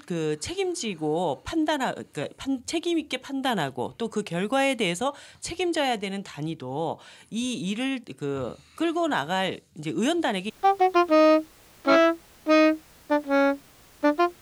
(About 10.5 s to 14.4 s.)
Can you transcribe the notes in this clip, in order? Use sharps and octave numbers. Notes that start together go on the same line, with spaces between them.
G4
F#4
F4
D#4
C#4 E4
D#4
D4
C#4
D4
F4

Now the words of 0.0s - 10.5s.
그 책임지고 판단하, 그 판, 책임 있게 판단하고 또그 결과에 대해서 책임져야 되는 단위도 이 일을 그 끌고 나갈 이제 의원단에게